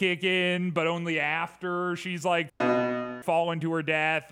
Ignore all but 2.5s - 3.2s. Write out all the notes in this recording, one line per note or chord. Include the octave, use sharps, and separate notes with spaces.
B2